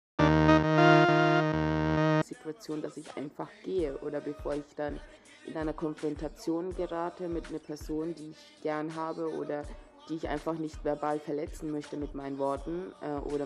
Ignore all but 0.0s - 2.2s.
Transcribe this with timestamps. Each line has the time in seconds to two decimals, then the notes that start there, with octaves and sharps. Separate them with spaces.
0.19 D#2 D4
0.48 D#4
0.63 D#3
0.78 F4
1.08 D#3
1.53 D#2
1.97 D#3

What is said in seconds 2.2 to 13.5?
Situation, dass ich einfach gehe oder bevor ich dann in einer Konfrontation gerate mit einer Person, die ich gern habe oder die ich einfach nicht verbal verletzen möchte mit meinen Worten äh, oder